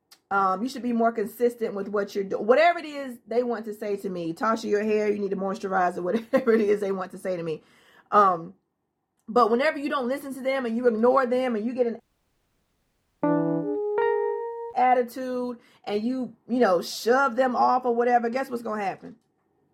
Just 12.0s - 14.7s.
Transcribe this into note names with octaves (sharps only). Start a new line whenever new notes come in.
E3 D4
G#4
A#4 A#5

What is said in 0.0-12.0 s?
um, you should be more consistent with what you're doing. Whatever it is they want to say to me, Tasha, your hair, you need to moisturize or whatever it is they want to say to me. Um, but whenever you don't listen to them and you ignore them and you get an